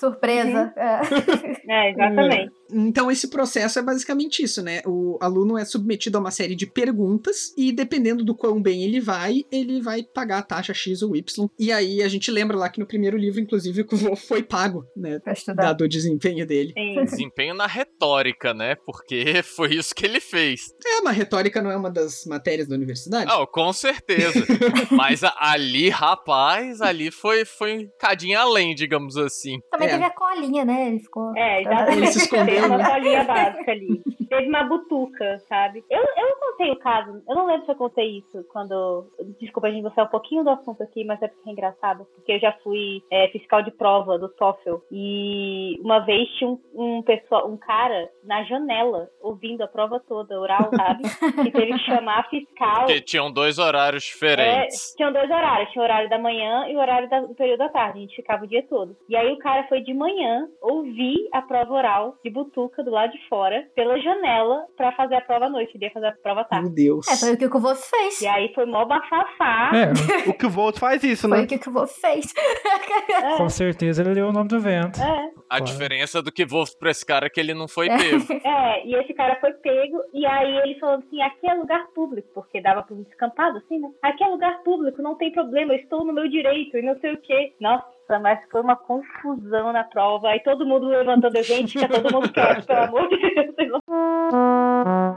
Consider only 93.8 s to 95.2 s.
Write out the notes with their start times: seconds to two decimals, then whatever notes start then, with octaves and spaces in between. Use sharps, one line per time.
93.91 E4
94.32 B3
94.84 F#3